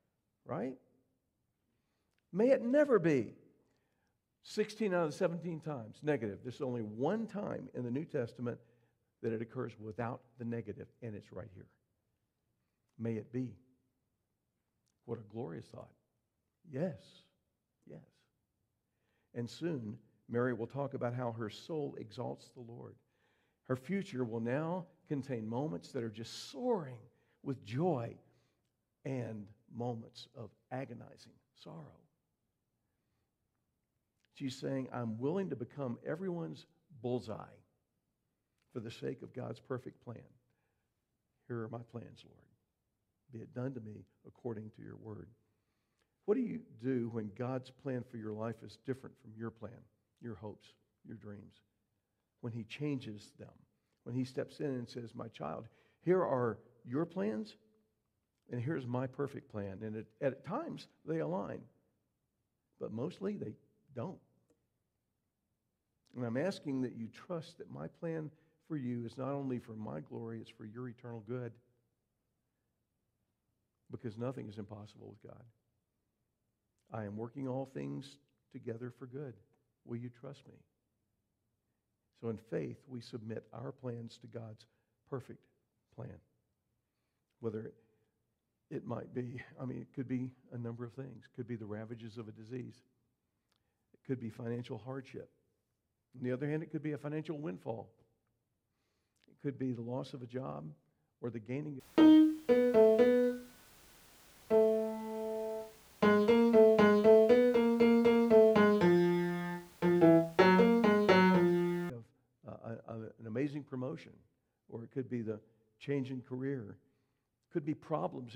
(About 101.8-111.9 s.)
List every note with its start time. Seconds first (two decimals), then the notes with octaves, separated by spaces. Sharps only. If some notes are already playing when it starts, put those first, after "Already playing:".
101.98 D#4
102.49 B3
102.74 A3
102.99 B3
104.50 A3
106.02 G#3
106.28 A#3
106.53 A3
106.79 G#3
107.04 A3
107.29 B3
107.54 A#3
107.80 A#3
108.05 A#3
108.30 A3
108.56 G#3
108.81 F3
109.82 F3
110.01 E3
110.39 F#3
110.58 A#3
110.84 G#3
111.09 F#3
111.34 F3